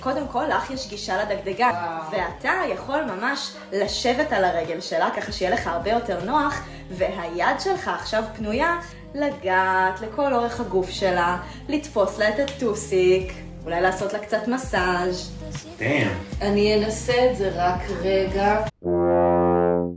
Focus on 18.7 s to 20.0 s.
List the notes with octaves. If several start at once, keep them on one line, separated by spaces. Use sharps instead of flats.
F2